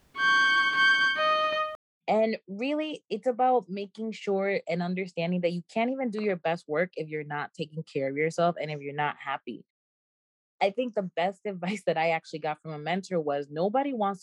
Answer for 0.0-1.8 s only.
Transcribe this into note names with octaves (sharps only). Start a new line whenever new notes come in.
C#6 G6
C#6 G6
D#5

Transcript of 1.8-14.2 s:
And really, it's about making sure and understanding that you can't even do your best work if you're not taking care of yourself and if you're not happy. I think the best advice that I actually got from a mentor was nobody wants